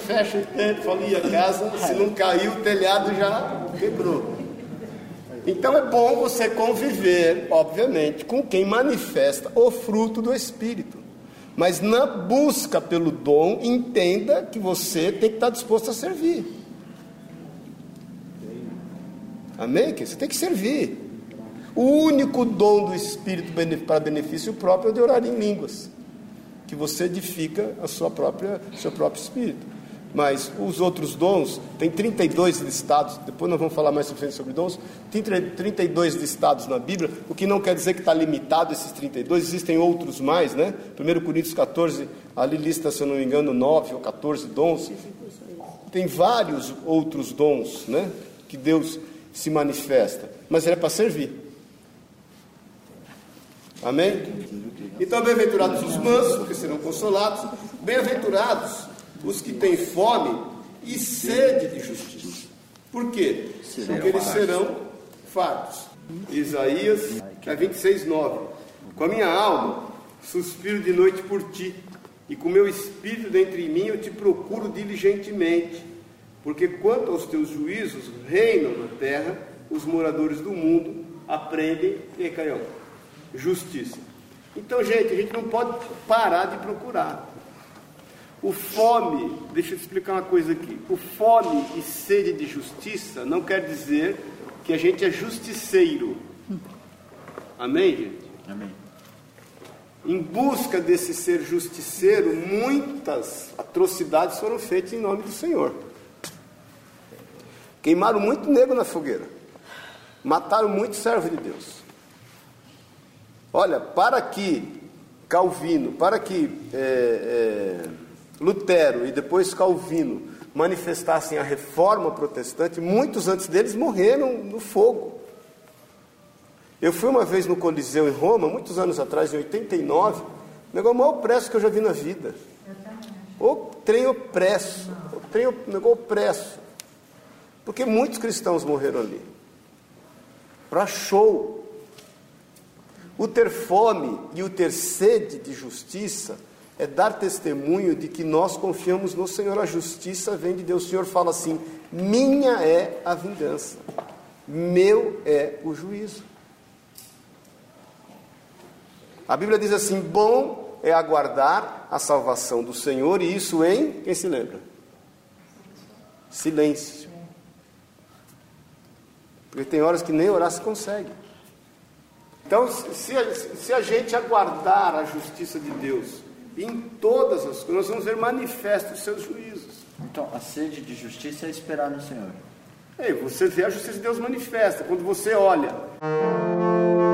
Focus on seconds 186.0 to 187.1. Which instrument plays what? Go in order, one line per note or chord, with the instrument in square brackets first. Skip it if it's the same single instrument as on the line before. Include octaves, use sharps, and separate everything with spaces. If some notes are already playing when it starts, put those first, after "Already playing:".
Already playing: [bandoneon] D#3
[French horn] F3 [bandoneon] A3
[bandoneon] A3
A3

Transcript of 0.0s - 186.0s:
fecha o tempo, falo, e a casa, se não caiu, o telhado já quebrou. Então é bom você conviver, obviamente, com quem manifesta o fruto do Espírito. Mas na busca pelo dom, entenda que você tem que estar disposto a servir. Amém? Você tem que servir. O único dom do Espírito para benefício próprio é de orar em línguas, que você edifica a sua própria, seu próprio espírito. Mas os outros dons, tem 32 listados, depois nós vamos falar mais sobre dons, tem 32 listados na Bíblia, o que não quer dizer que está limitado esses 32, existem outros mais, né? 1 Coríntios 14, ali lista, se eu não me engano, 9 ou 14 dons. Tem vários outros dons, né? Que Deus se manifesta, mas ele é para servir. Amém? Então, bem-aventurados os mansos, porque serão consolados. Bem-aventurados os que têm fome e sede de justiça. Por quê? Porque eles serão fartos. Isaías 26, 9. Com a minha alma suspiro de noite por ti, e com meu espírito dentro de mim eu te procuro diligentemente, porque quanto aos teus juízos reinam na terra, os moradores do mundo aprendem e caiam. Justiça. Então, gente, a gente não pode parar de procurar. O fome, deixa eu explicar uma coisa aqui. O fome e sede de justiça não quer dizer que a gente é justiceiro. Amém, gente? Amém. Em busca desse ser justiceiro, muitas atrocidades foram feitas em nome do Senhor. Queimaram muito negro na fogueira. Mataram muito servo de Deus. Olha, para que Calvino, para que é, é, Lutero e depois Calvino manifestassem a reforma protestante, muitos antes deles morreram no fogo. Eu fui uma vez no Coliseu em Roma, muitos anos atrás, em 89, o negócio mais opresso que eu já vi na vida. O trem opresso, o trem o negócio opresso. Porque muitos cristãos morreram ali. Para show. O ter fome e o ter sede de justiça é dar testemunho de que nós confiamos no Senhor. A justiça vem de Deus. O Senhor fala assim: minha é a vingança, meu é o juízo. A Bíblia diz assim: bom é aguardar a salvação do Senhor, e isso em, quem se lembra? Silêncio. Porque tem horas que nem orar se consegue. Então, se a, se a gente aguardar a justiça de Deus, em todas as coisas, nós vamos ver manifestos os seus juízos. Então, a sede de justiça é esperar no Senhor. É, você vê a justiça de Deus manifesta. Quando você olha